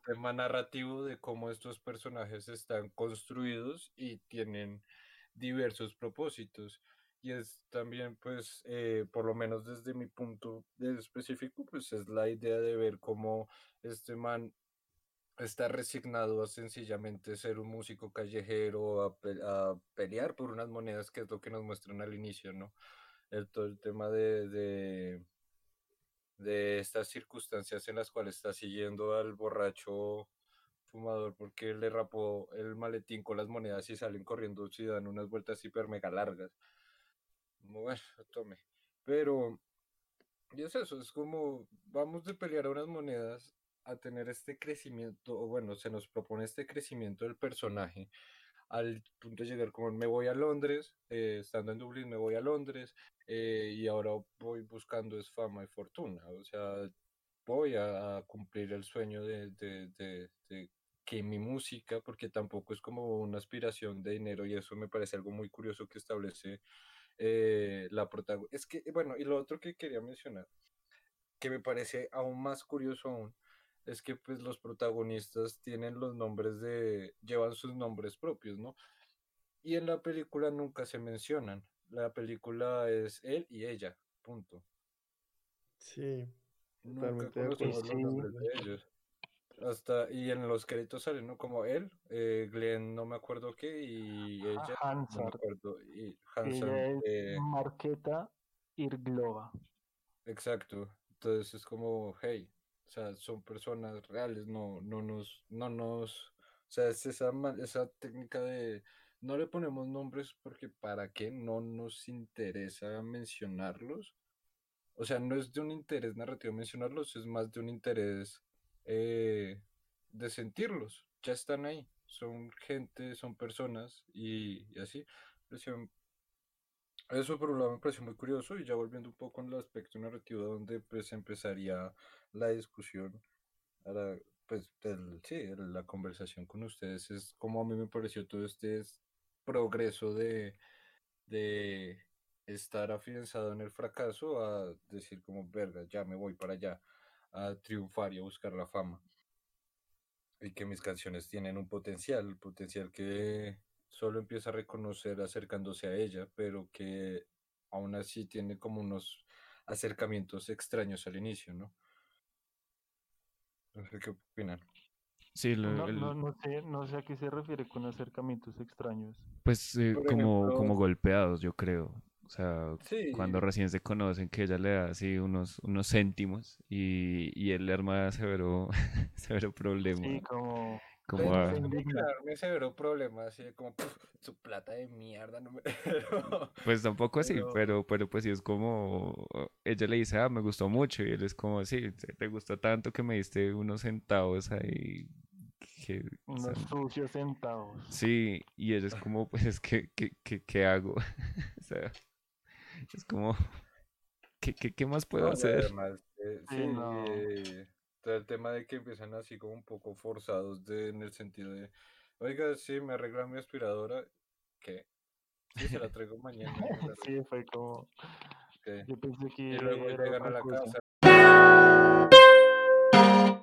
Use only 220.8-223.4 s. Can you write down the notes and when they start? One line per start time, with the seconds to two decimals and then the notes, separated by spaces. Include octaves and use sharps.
221.03 E2 A2 F#4
222.12 C5
222.93 G3 A#3